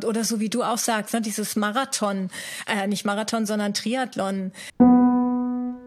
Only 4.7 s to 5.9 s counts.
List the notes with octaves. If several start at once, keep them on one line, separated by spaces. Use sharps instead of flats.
B3